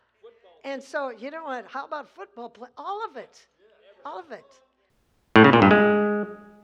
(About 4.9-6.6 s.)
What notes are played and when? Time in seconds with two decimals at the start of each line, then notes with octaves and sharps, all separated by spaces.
5.36 A2
5.44 C#3
5.53 A#2
5.62 G2
5.71 G#3